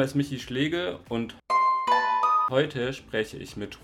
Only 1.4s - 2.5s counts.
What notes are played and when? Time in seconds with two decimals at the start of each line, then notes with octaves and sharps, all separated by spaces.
1.50 C6
1.87 B4 A5
2.23 D#6